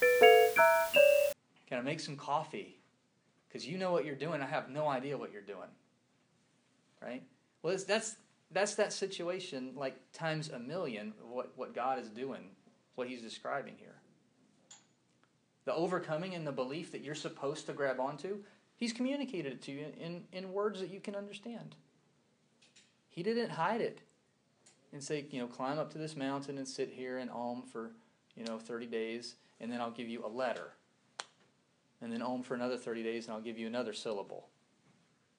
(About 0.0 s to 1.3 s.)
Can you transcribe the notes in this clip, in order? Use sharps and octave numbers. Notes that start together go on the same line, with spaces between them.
B4 A6 D7
A4 B4 F5 G#6 C#7 F7
E5 A#5 E6 F#6 G#6 D7
C#5 D5 E7 F7